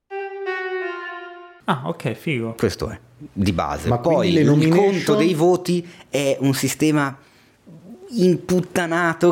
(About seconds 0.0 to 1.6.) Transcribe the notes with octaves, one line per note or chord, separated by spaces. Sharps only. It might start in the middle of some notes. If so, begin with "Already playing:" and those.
G4
F#4
F4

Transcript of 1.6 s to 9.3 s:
Ah, ok, figo. Questo è di base. Ma Poi il nomination- conto dei voti è un sistema imputtanato